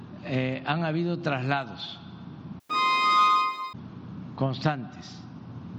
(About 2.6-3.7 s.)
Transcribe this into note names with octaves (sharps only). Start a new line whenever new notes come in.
C6 D#6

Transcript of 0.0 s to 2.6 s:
eh, han habido traslados